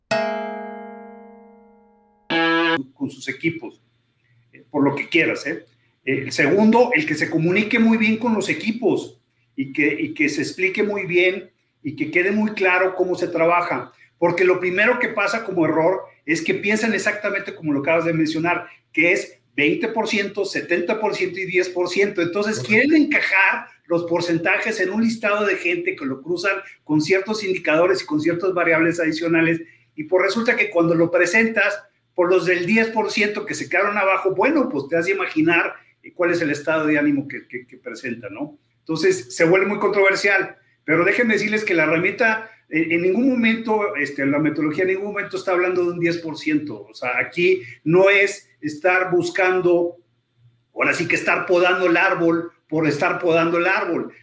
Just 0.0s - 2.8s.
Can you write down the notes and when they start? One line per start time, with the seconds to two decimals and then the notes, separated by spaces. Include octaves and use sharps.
0.11 G#3 A#3 E5
2.32 E3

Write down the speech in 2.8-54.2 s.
con sus equipos, por lo que quieras. El segundo, el que se comunique muy bien con los equipos y que, y que se explique muy bien y que quede muy claro cómo se trabaja. Porque lo primero que pasa como error es que piensan exactamente como lo acabas de mencionar, que es 20%, 70% y 10%. Entonces quieren encajar los porcentajes en un listado de gente que lo cruzan con ciertos indicadores y con ciertas variables adicionales. Y por resulta que cuando lo presentas, por los del 10% que se quedaron abajo, bueno, pues te has de imaginar cuál es el estado de ánimo que, presenta, ¿no? Entonces se vuelve muy controversial. Pero déjenme decirles que la herramienta, en, ningún momento, este, la metodología en ningún momento está hablando de un 10%. O sea, aquí no es estar buscando ahora sí que estar podando el árbol por estar podando el árbol.